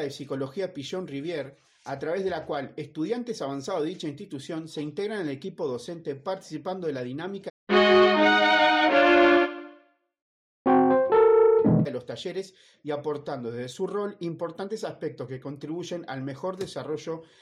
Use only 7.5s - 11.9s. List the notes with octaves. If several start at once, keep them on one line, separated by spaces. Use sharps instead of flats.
G#3 F#4 D#5
D#4 F#5
D4 F4 C#5
C4 F#4 C5 G5
C5
F#4 A4 A#4
B2 D#3 E3 G#3 B3 D4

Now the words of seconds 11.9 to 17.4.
de los talleres y aportando desde su rol importantes aspectos que contribuyen al mejor desarrollo